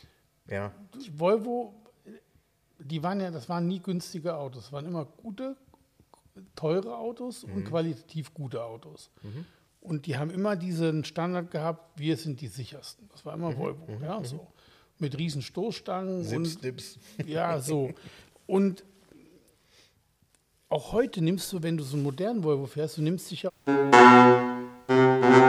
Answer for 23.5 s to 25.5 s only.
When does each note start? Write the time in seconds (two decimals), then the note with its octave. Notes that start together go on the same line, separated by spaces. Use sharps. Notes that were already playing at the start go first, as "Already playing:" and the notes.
23.68 C#3
23.93 B2
24.89 C3
25.22 B2
25.30 C3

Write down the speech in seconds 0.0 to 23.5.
Ja. Volvo, die waren ja, das waren nie günstige Autos, das waren immer gute, teure Autos mhm. und qualitativ gute Autos. Mhm. Und die haben immer diesen Standard gehabt, wir sind die sichersten. Das war immer mhm. Volvo, mhm. ja, so. Mit riesen Stoßstangen. Sips, und, Dips. Ja, so. Und auch heute nimmst du, wenn du so einen modernen Volvo fährst, du nimmst dich ja